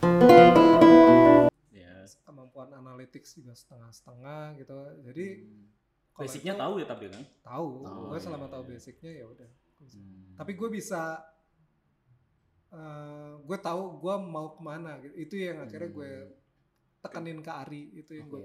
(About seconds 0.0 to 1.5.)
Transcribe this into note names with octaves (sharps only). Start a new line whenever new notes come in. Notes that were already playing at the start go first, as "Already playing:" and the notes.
F3
B3
F4
F3
G#3 E4
F3
E4
B3
B2
D4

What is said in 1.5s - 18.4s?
Ya. kemampuan analytics juga setengah-setengah gitu. Jadi kalau Basicnya itu- tahu ya tapi kan. tahu Tahu, gue iya, selama iya, tahu iya. basicnya ya udah. Hmm. tapi gue bisa eh, gue tahu gue mau ke mana gitu itu yang akhirnya gue tekenin ke Ari itu yang gue Hmm.